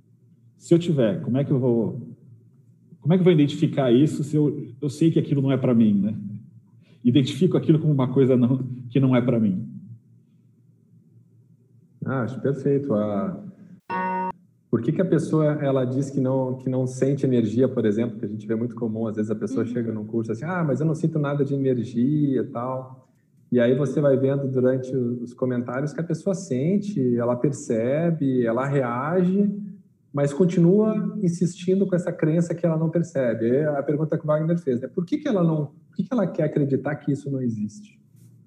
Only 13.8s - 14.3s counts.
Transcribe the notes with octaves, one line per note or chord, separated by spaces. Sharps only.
F#3 B3 F#4 A#5